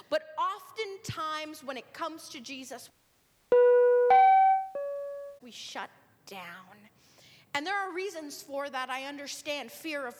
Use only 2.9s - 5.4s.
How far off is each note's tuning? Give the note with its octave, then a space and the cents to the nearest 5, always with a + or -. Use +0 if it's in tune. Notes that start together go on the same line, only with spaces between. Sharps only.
B4 -15
G5 -35
C#5 +35